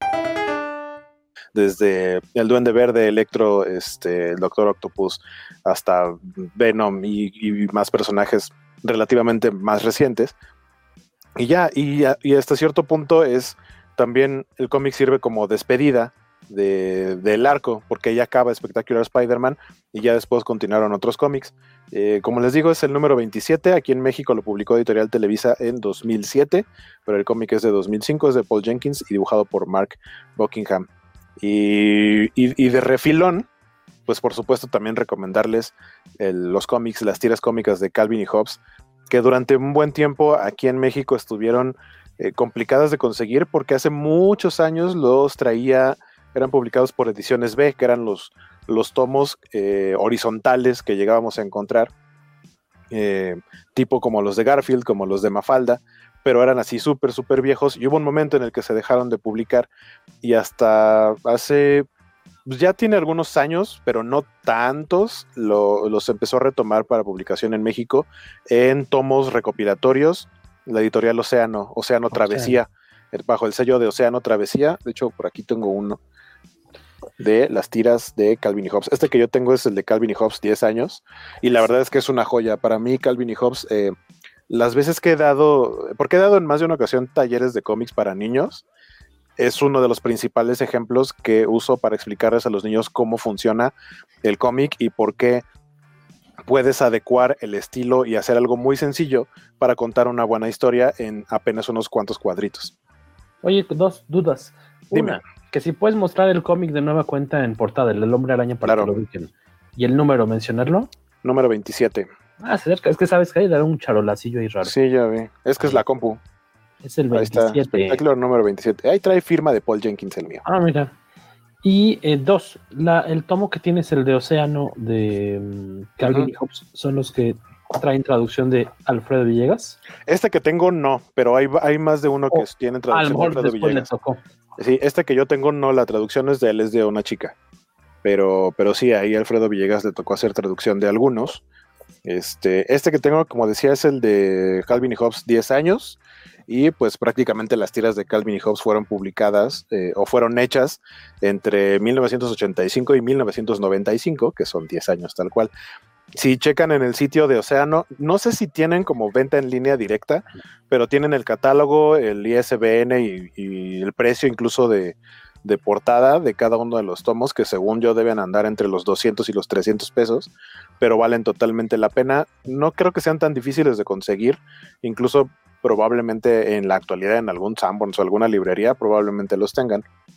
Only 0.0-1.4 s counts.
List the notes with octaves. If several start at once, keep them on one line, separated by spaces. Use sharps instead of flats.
G5
E4
E4
G#4
D4